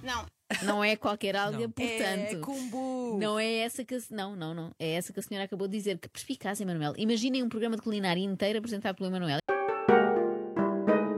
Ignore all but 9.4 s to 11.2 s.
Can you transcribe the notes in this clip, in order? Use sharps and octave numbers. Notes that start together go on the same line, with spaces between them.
G4 C#5 G5
A4
G#3 A#3 F#4 G4 A#4 F#5
F4
G3 E4
G#3 A3 D#4 B4 D#5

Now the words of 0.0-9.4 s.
Não. Não é qualquer alga, portanto. É cumbu. Não é essa que a, não, não, não. É essa que a senhora acabou de dizer. Que perspicaz, Emanuel. Imaginem um programa de culinária inteiro apresentado pelo Emanuel.